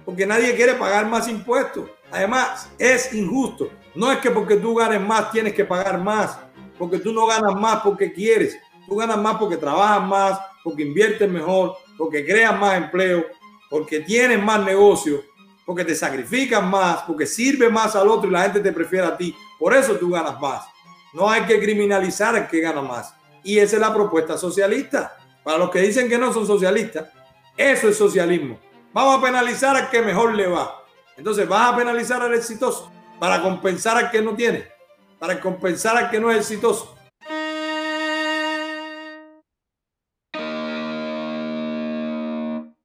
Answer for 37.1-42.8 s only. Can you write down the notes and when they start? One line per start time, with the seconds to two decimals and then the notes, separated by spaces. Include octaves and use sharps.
37.26 D#4 A#5
40.35 A#3 D#4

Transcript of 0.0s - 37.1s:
porque nadie quiere pagar más impuestos. Además, es injusto. No es que porque tú ganes más tienes que pagar más, porque tú no ganas más porque quieres. Tú ganas más porque trabajas más, porque inviertes mejor, porque creas más empleo, porque tienes más negocio, porque te sacrifican más, porque sirve más al otro y la gente te prefiere a ti. Por eso tú ganas más. No hay que criminalizar al que gana más. Y esa es la propuesta socialista. Para los que dicen que no son socialistas, eso es socialismo. Vamos a penalizar al que mejor le va. Entonces vas a penalizar al exitoso para compensar al que no tiene, para compensar al que no es exitoso.